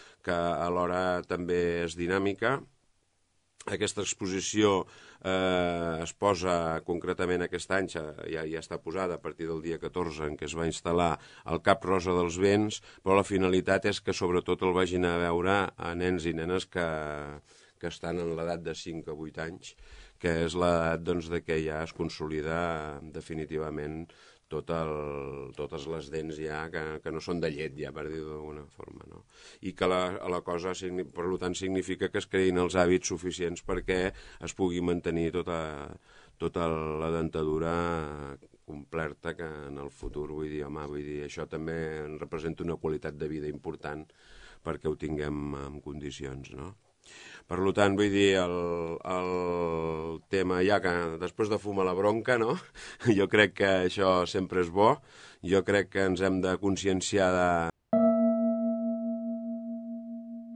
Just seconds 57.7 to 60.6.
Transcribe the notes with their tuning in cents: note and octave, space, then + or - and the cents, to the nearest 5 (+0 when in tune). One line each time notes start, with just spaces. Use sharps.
A#3 +0 E5 +0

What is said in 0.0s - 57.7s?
que alhora també és dinàmica, aquesta exposició eh, es posa concretament aquest any, ja, ja està posada a partir del dia 14 en què es va instal·lar el Cap Rosa dels Vents, però la finalitat és que sobretot el vagin a veure a nens i nenes que, que estan en l'edat de 5 a 8 anys, que és l'edat doncs, de que ja es consolida definitivament tot el, totes les dents ja que, que no són de llet, ja, per dir-ho d'alguna forma. No? I que la, la cosa, per tant, significa que es creïn els hàbits suficients perquè es pugui mantenir tota, tota la dentadura completa que en el futur, vull dir, home, vull dir, això també representa una qualitat de vida important perquè ho tinguem en condicions, no? Per tant, vull dir, el, el tema ja que després de fumar la bronca, no? Jo crec que això sempre és bo. Jo crec que ens hem de conscienciar de,